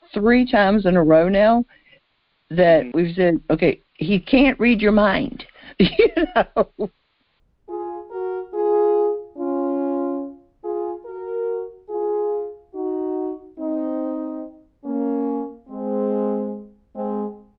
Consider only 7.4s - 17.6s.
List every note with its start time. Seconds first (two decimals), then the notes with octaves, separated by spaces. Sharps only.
7.69 F4 G#4
8.11 F#4 A#4
8.53 F4 G#4
9.37 C#4 F4
10.63 F4 G#4
11.06 F#4 A#4
11.90 F4 G#4
12.75 D#4 F#4
13.58 C4 D#4
14.85 A#3 C#4
15.69 G#3 C4
16.95 G#3 C4